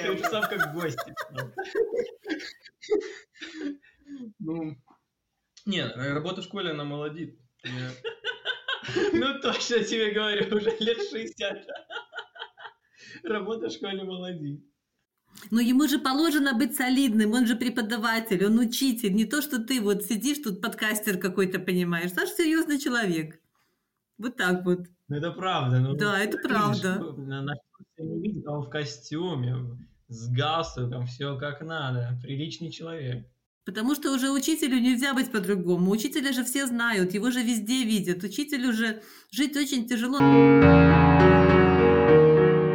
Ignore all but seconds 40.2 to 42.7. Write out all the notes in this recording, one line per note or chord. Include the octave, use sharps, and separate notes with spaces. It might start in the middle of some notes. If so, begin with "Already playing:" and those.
Already playing: C#3 A#3
A#3
E2
C#3
F#3
F#3
A#3
D#3
F#3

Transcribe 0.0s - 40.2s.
ты сам как гость. Ну, не, работа в школе, она молодит. Ну точно тебе говорю, уже лет 60. Работа в школе молодец. Но ему же положено быть солидным, он же преподаватель, он учитель, не то, что ты вот сидишь тут подкастер какой-то, понимаешь. Саша серьезный человек. Вот так вот. Ну, это правда. Ну, Да, это правда. видишь, На, на курсе не а он в костюме, с галстуком, все как надо. Приличный человек. Потому что уже учителю нельзя быть по-другому. Учителя же все знают, его же везде видят. Учителю же жить очень тяжело